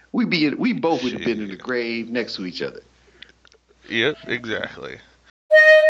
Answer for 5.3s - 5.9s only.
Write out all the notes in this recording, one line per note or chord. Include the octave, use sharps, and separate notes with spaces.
D#5